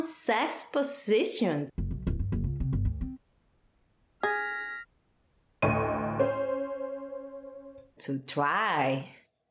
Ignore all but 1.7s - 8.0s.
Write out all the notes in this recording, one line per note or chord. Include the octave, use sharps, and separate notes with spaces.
F#1
B1
D1
G2
F#1
C#2
C3
G1
D2
C4
G#4 F6 G#6 A#6 B6
A1 D2 D#5 C#6 D#7
C#4 C5